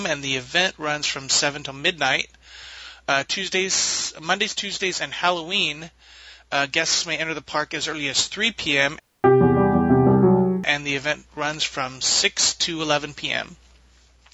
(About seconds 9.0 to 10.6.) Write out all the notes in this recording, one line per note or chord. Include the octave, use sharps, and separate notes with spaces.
C3 G4
E2
G3
E2
C3
C2
F#3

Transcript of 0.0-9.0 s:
and the event runs from 7 till midnight. Uh, Tuesdays, Mondays, Tuesdays, and Halloween, uh, guests may enter the park as early as 3 p.m.